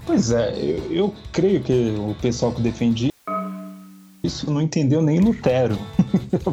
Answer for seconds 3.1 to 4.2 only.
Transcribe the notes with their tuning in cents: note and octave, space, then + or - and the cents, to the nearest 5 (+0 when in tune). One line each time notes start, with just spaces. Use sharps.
F#3 +45 D4 +0